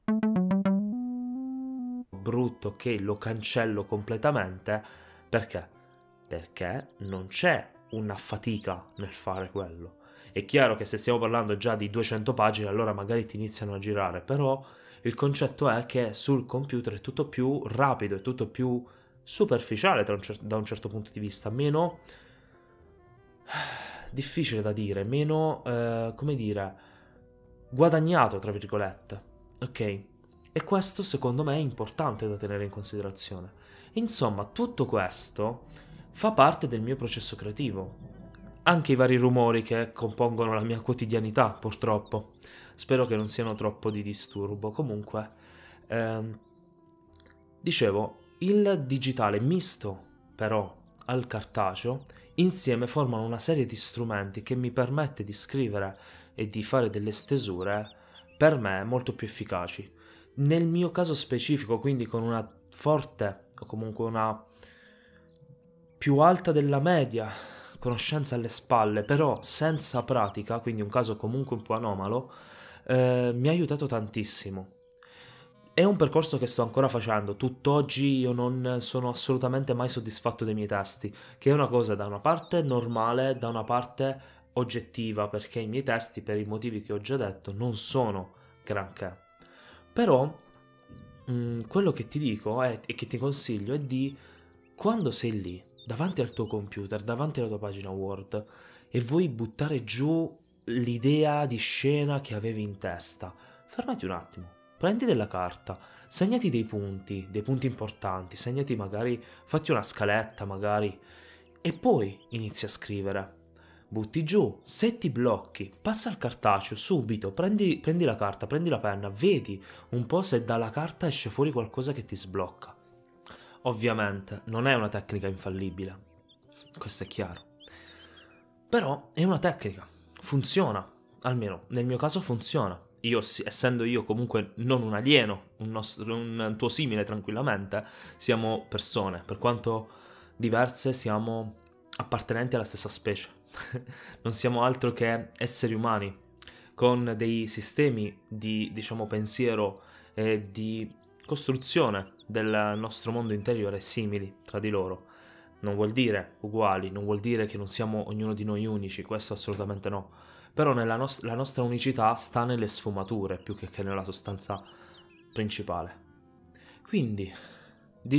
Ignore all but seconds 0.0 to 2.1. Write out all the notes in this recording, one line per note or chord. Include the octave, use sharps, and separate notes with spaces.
A3
A3
F#3
G3
G3
G#3
B3
C4
B3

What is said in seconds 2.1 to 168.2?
brutto, ok, lo cancello completamente. Perché? Perché non c'è una fatica nel fare quello. È chiaro che se stiamo parlando già di 200 pagine, allora magari ti iniziano a girare, però il concetto è che sul computer è tutto più rapido, è tutto più superficiale un cer- da un certo punto di vista, meno difficile da dire, meno, eh, come dire, guadagnato, tra virgolette. Ok? E questo secondo me è importante da tenere in considerazione. Insomma, tutto questo fa parte del mio processo creativo. Anche i vari rumori che compongono la mia quotidianità, purtroppo. Spero che non siano troppo di disturbo. Comunque, ehm, dicevo, il digitale misto, però, al cartaceo, insieme formano una serie di strumenti che mi permette di scrivere e di fare delle stesure per me molto più efficaci. Nel mio caso specifico, quindi con una forte o comunque una più alta della media conoscenza alle spalle, però senza pratica, quindi un caso comunque un po' anomalo, eh, mi ha aiutato tantissimo. È un percorso che sto ancora facendo, tutt'oggi io non sono assolutamente mai soddisfatto dei miei testi, che è una cosa da una parte normale, da una parte oggettiva, perché i miei testi, per i motivi che ho già detto, non sono granché. Però mh, mm, quello che ti dico è, e che ti consiglio è di, quando sei lì, davanti al tuo computer, davanti alla tua pagina Word, e vuoi buttare giù l'idea di scena che avevi in testa, fermati un attimo prendi della carta, segnati dei punti, dei punti importanti, segnati magari, fatti una scaletta magari, e poi inizi a scrivere. butti giù, se ti blocchi, passa al cartaceo subito, prendi, prendi la carta, prendi la penna, vedi un po' se dalla carta esce fuori qualcosa che ti sblocca. Ovviamente non è una tecnica infallibile, questo è chiaro. Però è una tecnica, funziona, almeno nel mio caso funziona. Io, essendo io comunque non un alieno, un, nostro, un tuo simile tranquillamente, siamo persone, per quanto diverse siamo appartenenti alla stessa specie. non siamo altro che esseri umani, con dei sistemi di, diciamo, pensiero e di costruzione del nostro mondo interiore simili tra di loro. Non vuol dire uguali, non vuol dire che non siamo ognuno di noi unici, questo assolutamente no. Però nos- la nostra unicità sta nelle sfumature più che, che nella sostanza principale. Quindi, di